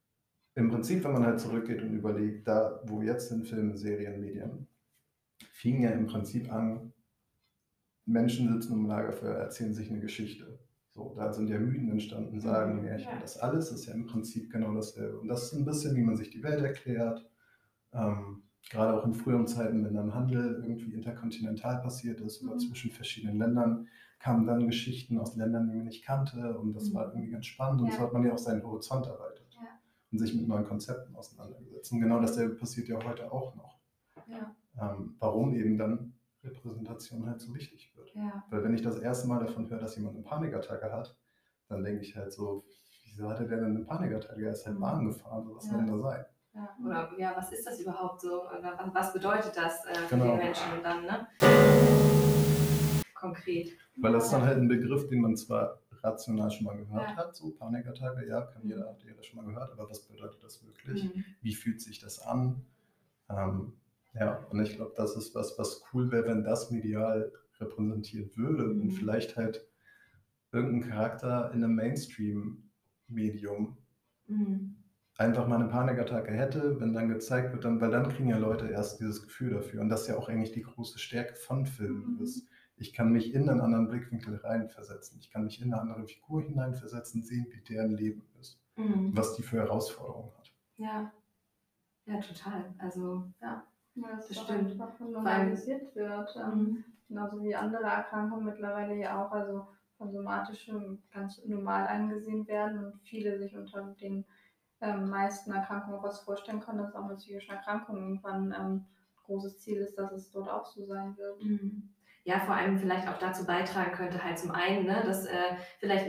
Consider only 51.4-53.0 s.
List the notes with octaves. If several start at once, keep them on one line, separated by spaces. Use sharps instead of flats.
D#2 D3 G#3 B3